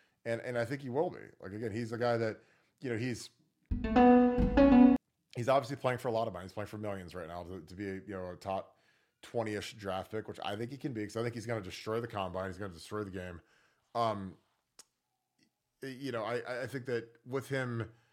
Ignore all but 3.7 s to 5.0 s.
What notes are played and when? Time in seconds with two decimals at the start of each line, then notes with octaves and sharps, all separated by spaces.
3.71 B3
3.84 A3
3.96 B3
4.38 A3
4.42 B3
4.57 C#4
4.72 B3